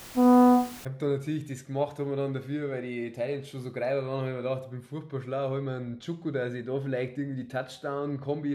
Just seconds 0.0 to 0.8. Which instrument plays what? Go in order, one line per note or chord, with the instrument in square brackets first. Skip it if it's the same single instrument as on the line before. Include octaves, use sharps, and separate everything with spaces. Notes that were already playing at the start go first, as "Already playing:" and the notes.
[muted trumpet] B3